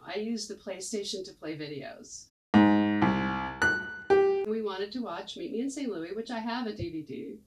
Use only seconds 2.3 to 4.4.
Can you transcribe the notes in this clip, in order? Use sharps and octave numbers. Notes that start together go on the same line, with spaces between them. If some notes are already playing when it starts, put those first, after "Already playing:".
G#2
C2
F#6
G4